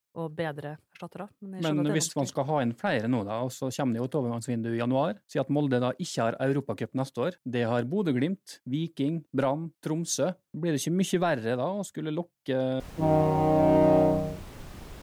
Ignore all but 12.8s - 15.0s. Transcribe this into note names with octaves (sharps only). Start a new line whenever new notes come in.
F#2 D#3